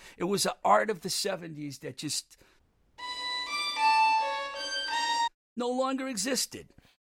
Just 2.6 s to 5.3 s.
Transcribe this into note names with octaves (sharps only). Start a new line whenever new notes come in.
B5
D6
A5
C#5
G6
A#5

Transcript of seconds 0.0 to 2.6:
It was an art of the 70s that just